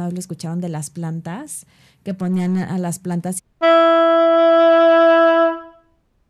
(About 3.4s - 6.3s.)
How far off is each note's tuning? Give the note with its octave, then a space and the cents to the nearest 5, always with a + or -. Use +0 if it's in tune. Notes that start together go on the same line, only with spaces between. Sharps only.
E4 +10